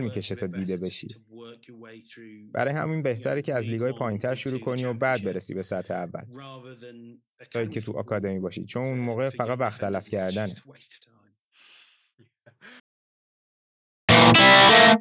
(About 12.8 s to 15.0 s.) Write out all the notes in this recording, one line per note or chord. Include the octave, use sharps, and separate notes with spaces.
A#2 E3
G3 E4
A3 A#3